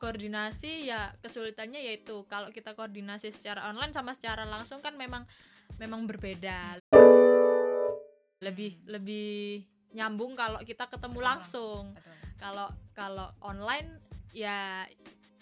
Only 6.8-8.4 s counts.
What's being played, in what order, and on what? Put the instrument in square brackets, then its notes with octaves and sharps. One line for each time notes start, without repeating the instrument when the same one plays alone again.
[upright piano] B3 G#4 A4 B4 D5 D#5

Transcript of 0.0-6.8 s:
koordinasi ya kesulitannya yaitu kalau kita koordinasi secara online sama secara langsung kan memang memang berbeda.